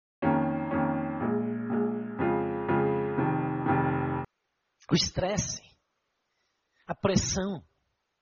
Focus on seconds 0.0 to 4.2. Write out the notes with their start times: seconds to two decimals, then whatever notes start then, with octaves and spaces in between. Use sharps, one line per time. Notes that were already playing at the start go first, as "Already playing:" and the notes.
0.22 F2 D#3 A#3 C#4
0.71 F2 D#3 A#3 C#4
1.20 A#1 A#2 G#3
1.69 A#1 A#2 G#3
2.19 F2 C#3 G#3 F4
2.68 F2 C#3 G#3 F4
3.18 F1 F2 D#3
3.66 F1 F2 D#3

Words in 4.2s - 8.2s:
o estresse, a pressão,